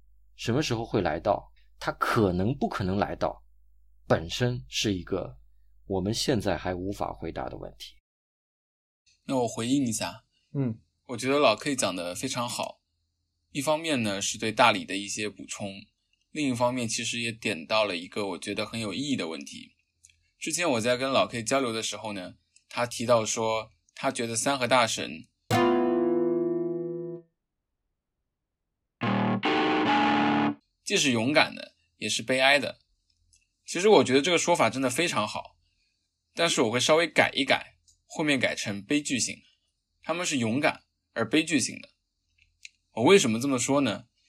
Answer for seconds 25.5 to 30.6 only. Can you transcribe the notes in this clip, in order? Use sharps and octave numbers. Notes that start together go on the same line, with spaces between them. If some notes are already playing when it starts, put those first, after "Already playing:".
E3 B3 F4
A#2 G3
D#4 F#4 G4 A4
A2 A3 D4 G#5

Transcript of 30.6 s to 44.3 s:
既是勇敢的，也是悲哀的。其实我觉得这个说法真的非常好，但是我会稍微改一改，后面改成悲剧性。他们是勇敢而悲剧性的。我为什么这么说呢？